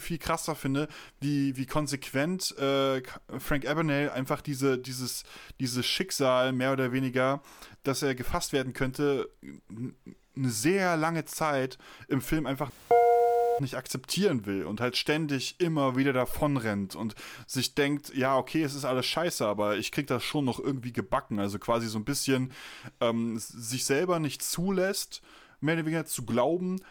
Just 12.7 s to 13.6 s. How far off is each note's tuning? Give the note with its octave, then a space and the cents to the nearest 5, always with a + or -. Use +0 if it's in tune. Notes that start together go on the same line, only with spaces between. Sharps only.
A#4 +35 F5 +20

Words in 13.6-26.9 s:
nicht akzeptieren will und halt ständig immer wieder davon rennt und sich denkt, ja, okay, es ist alles scheiße, aber ich krieg das schon noch irgendwie gebacken. Also quasi so ein bisschen ähm, sich selber nicht zulässt, mehr oder weniger zu glauben,